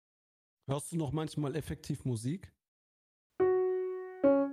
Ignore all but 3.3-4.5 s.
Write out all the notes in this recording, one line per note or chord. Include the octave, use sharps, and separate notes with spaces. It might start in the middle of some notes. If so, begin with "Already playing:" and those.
F#4
C#4